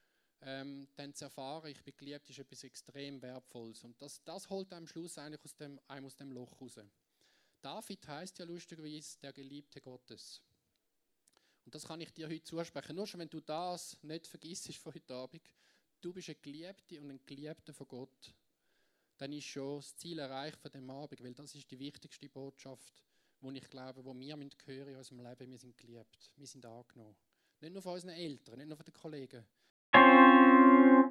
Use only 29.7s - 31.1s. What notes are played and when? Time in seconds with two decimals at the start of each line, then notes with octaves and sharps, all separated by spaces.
29.94 C4 C#4 F4 C5 C#5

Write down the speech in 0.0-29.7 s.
ähm, dann zu erfahren, ich bin geliebt, ist etwas extrem Wertvolles. Und das, das holt am Schluss eigentlich aus dem, einem aus dem Loch raus. David heißt ja lustigerweise der Geliebte Gottes. Und das kann ich dir heute zusprechen. Nur schon, wenn du das nicht vergisst von heute Abend, du bist ein Geliebte und ein Geliebter von Gott, dann ist schon das Ziel erreicht von dem Abend, weil das ist die wichtigste Botschaft wo ich glaube, wo wir hören in unserem Leben, wir sind geliebt, wir sind angenommen. Nicht nur von unseren Eltern, nicht nur von den Kollegen,